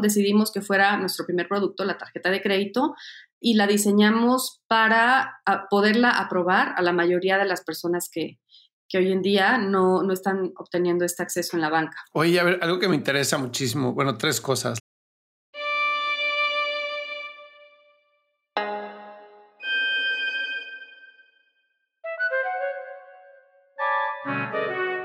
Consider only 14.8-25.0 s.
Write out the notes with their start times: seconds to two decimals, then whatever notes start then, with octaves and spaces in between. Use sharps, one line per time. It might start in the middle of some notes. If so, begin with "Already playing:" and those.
15.56 D5 D6
18.57 G#3
19.62 G6 D#7
22.04 E5
22.19 F#6
22.31 C5
22.44 F#5
22.60 C#5
23.79 C#5 D5 G#5 A5 B5 D6
24.25 B2 D3 G3 A3 C4 C#4
24.52 G#4 A4 B4 D5 D#5
24.69 F#4